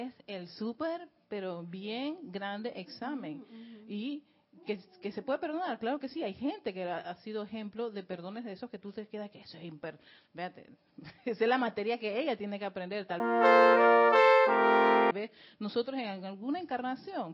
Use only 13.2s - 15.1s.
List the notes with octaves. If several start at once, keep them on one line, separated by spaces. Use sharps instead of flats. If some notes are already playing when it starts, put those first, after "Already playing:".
Already playing: A#3 F4
A4 C5
A#4 D5
A4 C5
A3 C4 F4 G4 A#4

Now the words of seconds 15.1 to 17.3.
vez nosotros en alguna encarnación